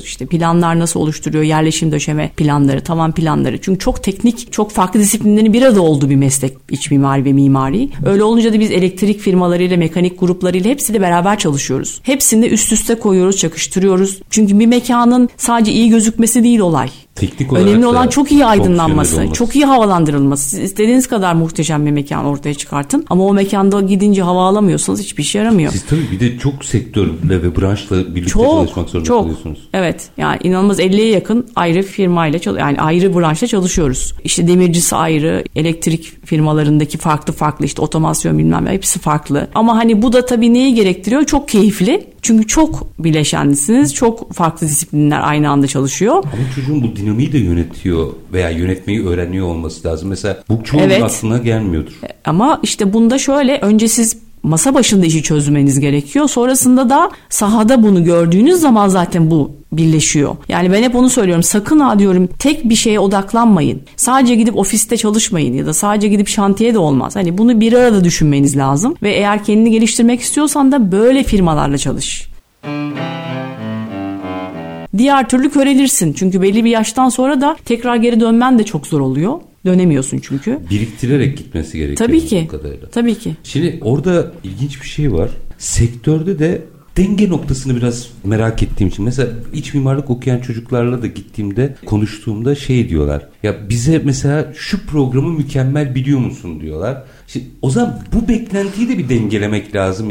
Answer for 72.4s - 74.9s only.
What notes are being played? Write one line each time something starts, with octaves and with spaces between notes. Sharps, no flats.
D3
C3 E3
C3
A2
G2
F#2
E2